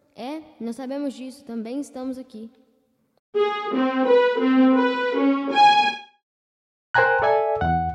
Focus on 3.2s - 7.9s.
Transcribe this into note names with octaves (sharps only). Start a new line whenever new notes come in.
G#4
C4
B4
C4
B4
C#4
G#5
A#4 C5 G5 G#5 A#5 F#6
A4 D5 E5 G#5
E2 F#5